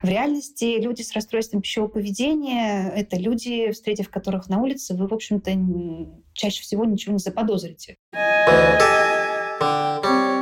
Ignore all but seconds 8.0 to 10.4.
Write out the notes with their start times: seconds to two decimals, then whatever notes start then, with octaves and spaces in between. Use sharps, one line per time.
8.16 D#5 G#5
8.47 D2 E3
8.80 G4 A4
9.61 D3 G5
10.04 G3 C4 C#5